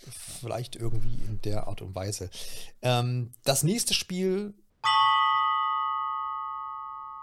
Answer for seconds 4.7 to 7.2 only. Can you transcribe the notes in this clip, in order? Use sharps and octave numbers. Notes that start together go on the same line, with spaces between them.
A5 C#6 D#6 B6 F#7 G7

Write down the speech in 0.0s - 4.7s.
Vielleicht irgendwie in der Art und Weise. Ähm, das nächste Spiel